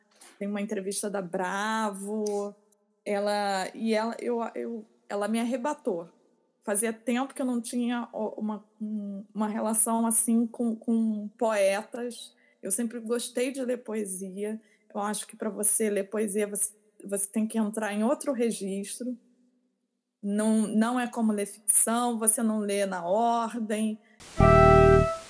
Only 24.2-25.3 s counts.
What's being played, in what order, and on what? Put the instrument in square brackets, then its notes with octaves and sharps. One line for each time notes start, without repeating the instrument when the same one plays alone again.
[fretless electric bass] D#1 [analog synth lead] G4 [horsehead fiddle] E5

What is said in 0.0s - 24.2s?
tem uma entrevista da Bravo, ela e ela eu, eu ela me arrebatou. Fazia tempo que eu não tinha uma, uma relação assim com, com poetas. Eu sempre gostei de ler poesia. Eu acho que para você ler poesia você, você tem que entrar em outro registro. não, não é como ler ficção, você não lê na ordem,